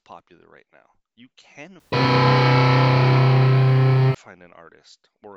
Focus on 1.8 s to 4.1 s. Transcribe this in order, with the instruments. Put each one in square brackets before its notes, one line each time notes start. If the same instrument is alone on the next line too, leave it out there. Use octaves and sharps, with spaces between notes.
[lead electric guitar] C3 B4